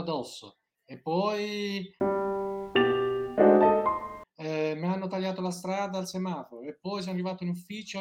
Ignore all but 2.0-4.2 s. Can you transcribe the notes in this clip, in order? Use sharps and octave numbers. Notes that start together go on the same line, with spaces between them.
G3
B2 G4 A6 F7
G#3 A3 D4 D#4 F#4 C5
A4 D#5 A5
C6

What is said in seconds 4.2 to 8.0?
eh, mi hanno tagliato la strada al semaforo. E poi sono arrivato in ufficio